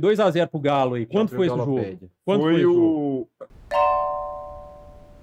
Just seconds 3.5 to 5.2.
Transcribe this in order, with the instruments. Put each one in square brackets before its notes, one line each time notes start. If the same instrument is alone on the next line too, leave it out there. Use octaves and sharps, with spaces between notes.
[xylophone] D5 E5 F#5 A#5 C6 E7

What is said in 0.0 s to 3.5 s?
2x0 pro Galo aí. Quanto foi esse jogo? Quanto foi foi o jogo?